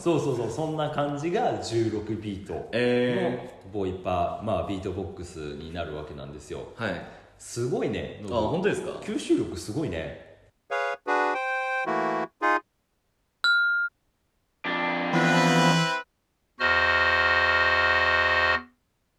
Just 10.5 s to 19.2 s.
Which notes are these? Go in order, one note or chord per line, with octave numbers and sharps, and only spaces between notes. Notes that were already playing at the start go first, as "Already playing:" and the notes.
G#4 B4 C#5 F5
D4 F#4 G#4 B4
C5 G5
E3 A3 A#3 E4 F#4
D#4 F4 G#4
F6
F2 D4
E3 F3 B3 C4 E4 B4
E2 F#4 C5 D#5 F6